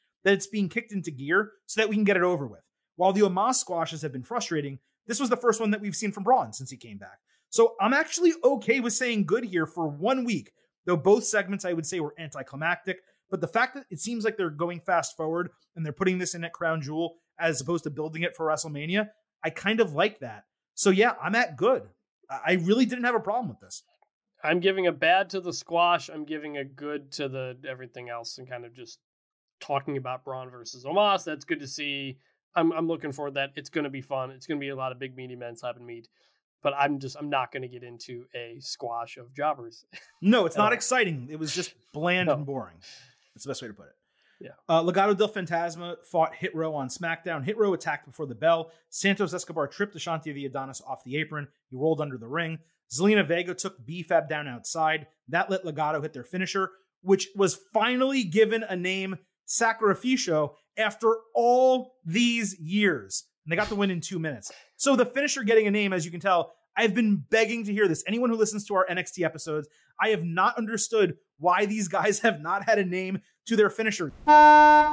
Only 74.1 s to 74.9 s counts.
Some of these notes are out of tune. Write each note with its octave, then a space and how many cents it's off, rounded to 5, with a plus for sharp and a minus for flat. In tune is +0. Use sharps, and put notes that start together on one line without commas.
D4 +45